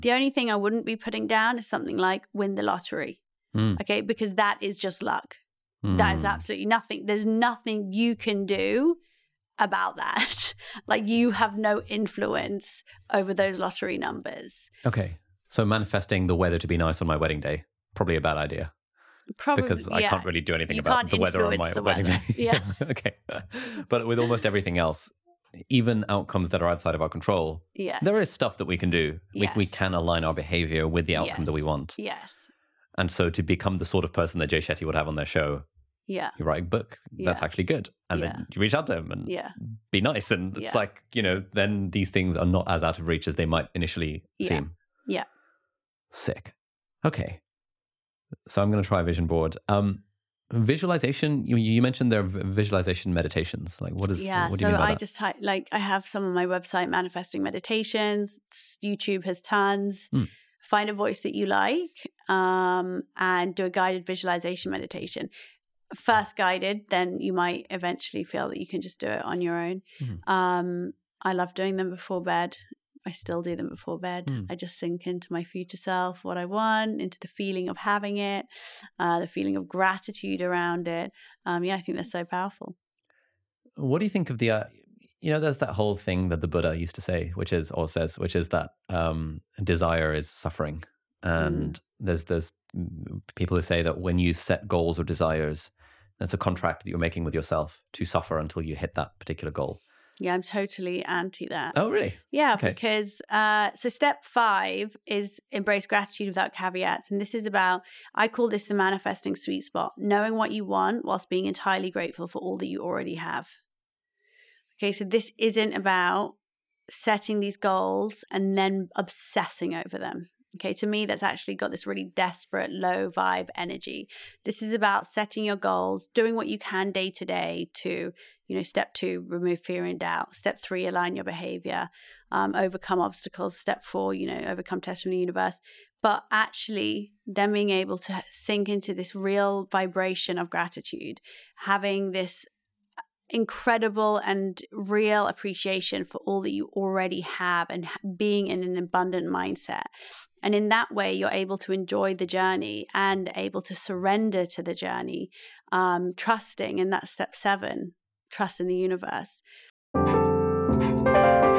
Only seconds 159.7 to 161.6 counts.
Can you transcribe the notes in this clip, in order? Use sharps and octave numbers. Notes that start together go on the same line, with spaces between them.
F2 D3 G3 C4 G4
A4
D2 C3 A3 C4
G4 C5
D5 G5
C5 F5
A3 C4 G4 C5